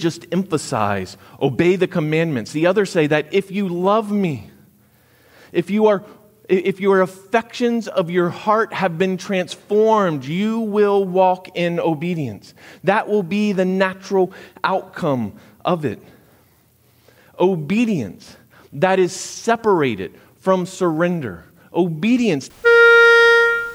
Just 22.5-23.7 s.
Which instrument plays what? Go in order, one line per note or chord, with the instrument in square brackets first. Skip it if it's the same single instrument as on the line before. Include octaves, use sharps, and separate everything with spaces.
[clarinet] A#4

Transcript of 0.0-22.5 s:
just emphasize, obey the commandments. The other say that if you love me, if you are if your affections of your heart have been transformed, you will walk in obedience. That will be the natural outcome of it obedience that is separated from surrender, obedience